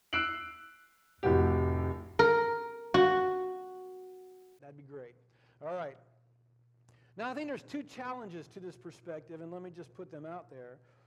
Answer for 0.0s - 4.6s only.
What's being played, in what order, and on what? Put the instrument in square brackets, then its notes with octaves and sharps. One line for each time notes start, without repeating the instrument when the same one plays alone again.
[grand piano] E6 F#6 C7 D7 F#7
F1 A2 F#4 G4
[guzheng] A#4
F#4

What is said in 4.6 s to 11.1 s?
That'd be great. All right. Now, I think there's two challenges to this perspective, and let me just put them out there.